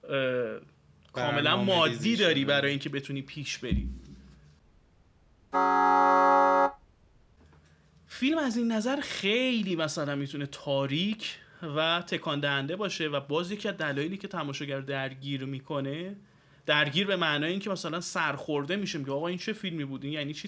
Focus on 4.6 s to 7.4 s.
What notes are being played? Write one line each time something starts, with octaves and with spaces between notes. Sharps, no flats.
F#3 C#4 G#4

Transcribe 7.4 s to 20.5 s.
فیلم از این نظر خیلی مثلا می‌تونه تاریک و تکان دهنده باشه و باز یکی از دلایلی که تماشاگر درگیر می‌کنه درگیر به معنای اینکه مثلا سرخورده میشه میگه آقا این چه فیلمی بود؟ یعنی چی